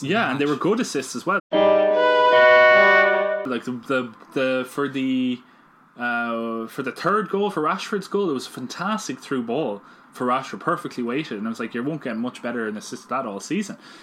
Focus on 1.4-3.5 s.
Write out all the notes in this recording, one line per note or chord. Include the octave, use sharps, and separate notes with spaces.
G3 D#4 G#4 D#5
B4
F#4 D#5
G3